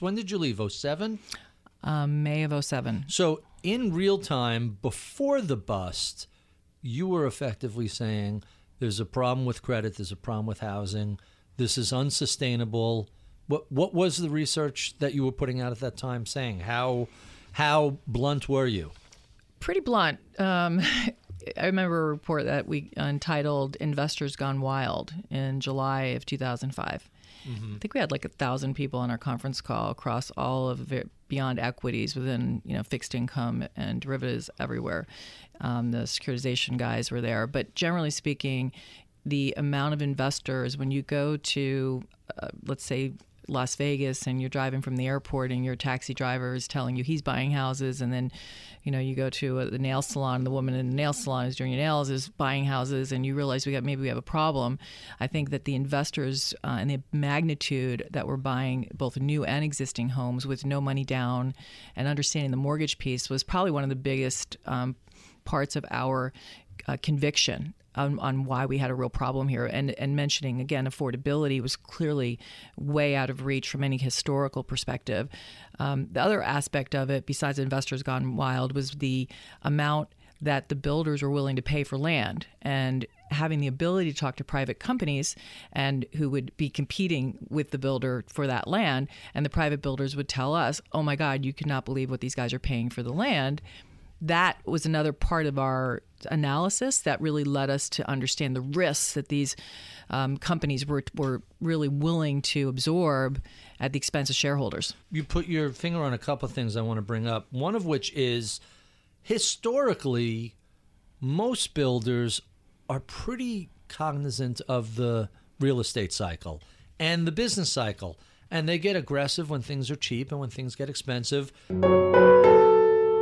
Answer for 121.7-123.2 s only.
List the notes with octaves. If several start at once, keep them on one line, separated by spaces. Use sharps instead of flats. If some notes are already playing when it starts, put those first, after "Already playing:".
Already playing: F#2
F#3 C#5
F#3 B4
F#3 A4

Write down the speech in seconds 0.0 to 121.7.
When did you leave? 07? Um, May of 07. So in real time, before the bust, you were effectively saying there's a problem with credit, there's a problem with housing, this is unsustainable. What what was the research that you were putting out at that time saying? How how blunt were you? Pretty blunt. Um, I remember a report that we entitled "Investors Gone Wild" in July of 2005. Mm-hmm. I think we had like a thousand people on our conference call across all of beyond equities within you know fixed income and derivatives everywhere. Um, the securitization guys were there, but generally speaking, the amount of investors when you go to uh, let's say Las Vegas and you're driving from the airport and your taxi driver is telling you he's buying houses and then you know you go to a, the nail salon and the woman in the nail salon is doing your nails is buying houses and you realize we got maybe we have a problem I think that the investors uh, and the magnitude that were buying both new and existing homes with no money down and understanding the mortgage piece was probably one of the biggest um, parts of our uh, conviction on, on, why we had a real problem here. And, and mentioning again, affordability was clearly way out of reach from any historical perspective. Um, the other aspect of it, besides investors gone wild, was the amount that the builders were willing to pay for land and having the ability to talk to private companies and who would be competing with the builder for that land and the private builders would tell us oh my god you cannot believe what these guys are paying for the land that was another part of our analysis that really led us to understand the risks that these um, companies were were really willing to absorb at the expense of shareholders. You put your finger on a couple of things I want to bring up. One of which is historically, most builders are pretty cognizant of the real estate cycle and the business cycle. And they get aggressive when things are cheap and when things get expensive,